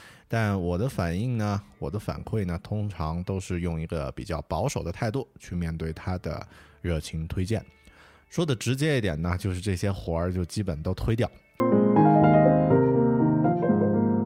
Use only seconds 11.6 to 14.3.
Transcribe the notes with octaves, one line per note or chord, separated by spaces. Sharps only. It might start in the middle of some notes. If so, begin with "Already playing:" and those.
Already playing: A#2 A#3 C4 C6
G#3
D#3 G#5
F5
D#5
D#2 F5
D#5
C4
C3 A#4
A#3
D#3
F3 F5
C5
G#2
C5
A#3